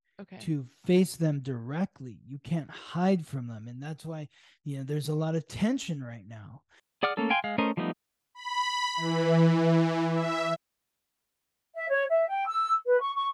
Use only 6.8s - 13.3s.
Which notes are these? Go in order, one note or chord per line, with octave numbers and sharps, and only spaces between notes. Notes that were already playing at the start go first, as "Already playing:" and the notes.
G#4 D5 F#5 D6 F6
A3 A#3 C#4 A4
F5 G5 G#5 C6
G#3 F5
A3 C#4 A#4 C5 D#5
F3 G3 A3 B3 D#4
B5
E3
E5
E5
C#5
E5
G5
E6
B4
C#6
C#6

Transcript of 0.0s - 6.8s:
Okay. to face them directly. You can't hide from them. And that's why, you know, there's a lot of tension right now.